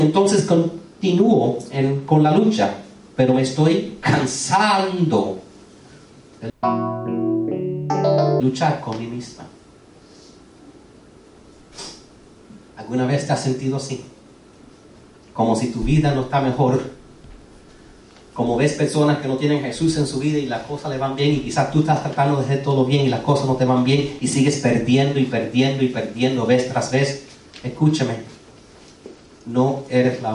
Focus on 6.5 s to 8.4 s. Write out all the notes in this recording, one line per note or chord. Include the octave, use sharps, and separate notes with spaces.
A#2 F#3 E4 F#4
A#2 F#3
D3 F#3
D3 F#3 G4 A4
D4 E4
D#4 F4